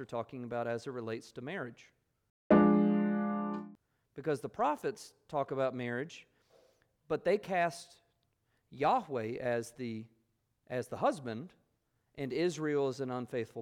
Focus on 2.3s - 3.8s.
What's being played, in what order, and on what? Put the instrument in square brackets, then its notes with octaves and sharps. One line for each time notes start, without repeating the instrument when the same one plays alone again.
[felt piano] F3 G#3 D4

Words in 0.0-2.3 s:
talking about as it relates to marriage.